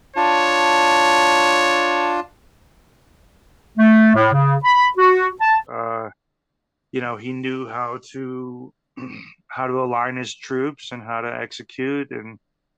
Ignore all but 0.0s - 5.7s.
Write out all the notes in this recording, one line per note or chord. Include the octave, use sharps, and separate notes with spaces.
D4 F4 C#5 A5
A3
A2
C#3
B5
F#4
A5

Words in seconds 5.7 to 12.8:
Uh you know he knew how to how to align his troops and how to execute and